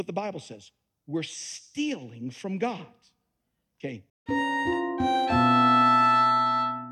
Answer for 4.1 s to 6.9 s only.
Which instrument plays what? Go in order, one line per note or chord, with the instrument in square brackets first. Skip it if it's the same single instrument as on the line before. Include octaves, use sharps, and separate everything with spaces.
[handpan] C#4 D4 B4 [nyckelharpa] A#5
[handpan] E4 F4
[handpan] C4 [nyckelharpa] G5
[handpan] B2 B3 F5 [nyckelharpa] E5 A5